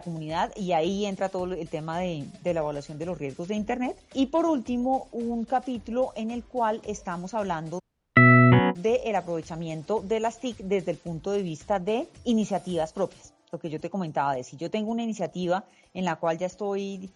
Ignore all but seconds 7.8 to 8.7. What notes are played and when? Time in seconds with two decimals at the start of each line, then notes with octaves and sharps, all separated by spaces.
8.17 B2 E5
8.52 F#3 B3 C#4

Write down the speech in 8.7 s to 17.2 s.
del el aprovechamiento de las TIC desde el punto de vista de iniciativas propias lo que yo te comentaba, de si yo tengo una iniciativa en la cual ya estoy,